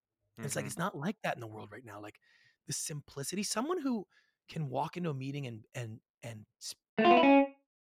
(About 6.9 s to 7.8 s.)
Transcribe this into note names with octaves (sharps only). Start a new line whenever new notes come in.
A3
F4
B3
E4
C#4